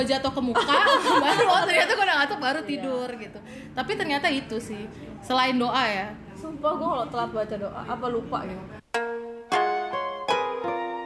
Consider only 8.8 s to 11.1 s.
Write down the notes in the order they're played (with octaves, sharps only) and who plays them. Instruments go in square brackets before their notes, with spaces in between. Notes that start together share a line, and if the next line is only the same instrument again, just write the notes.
[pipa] A#3
[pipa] G#3 F4 F#4 [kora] G#4 [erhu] F#5
[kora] C#5 [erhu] C6
[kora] C4 A#4 [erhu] G#4 [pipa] B4 G#5
[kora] F4 D5 [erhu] A#5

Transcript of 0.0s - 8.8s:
jatuh ke muka baru oh ternyata gue udah ngantuk baru tidur gitu. Tapi ternyata itu sih selain doa ya. Sumpah gue kalau telat baca doa apa lupa gitu